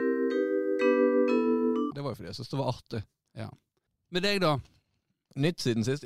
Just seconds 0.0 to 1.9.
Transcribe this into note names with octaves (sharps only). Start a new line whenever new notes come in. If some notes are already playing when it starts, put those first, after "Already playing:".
Already playing: C4 E4 G4 A#4
D#4 G4 B4
B3 D4 G4 B4
B3 E4 A4
D4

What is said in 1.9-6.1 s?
Det var jo fordi jeg syntes det var artig. Ja. Med deg, da? Nytt siden sist?